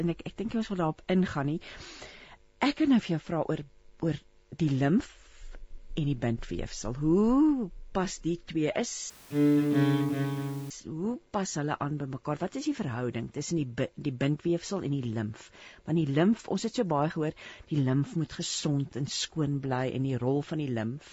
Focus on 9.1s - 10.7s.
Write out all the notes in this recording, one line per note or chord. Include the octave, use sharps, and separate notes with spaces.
D3
C#3
C#3